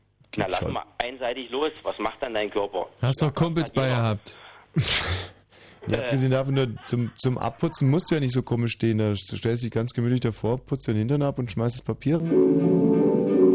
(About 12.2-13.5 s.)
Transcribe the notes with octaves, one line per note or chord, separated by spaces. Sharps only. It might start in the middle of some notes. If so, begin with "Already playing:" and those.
Already playing: E3
A3 C#4 F#4 A4
D3
F3 G#3 C#4 F#4
A3
D4 G4 B4
G3
A#3 C#4 F#4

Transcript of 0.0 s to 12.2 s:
geht lass schon. mal einseitig los. Was macht dann dein Körper? Hast doch Kumpels bei gehabt. Ja, abgesehen davon, nur zum, zum Abputzen musst du ja nicht so komisch stehen. Da stellst du dich ganz gemütlich davor, putzt den Hintern ab und schmeißt das Papier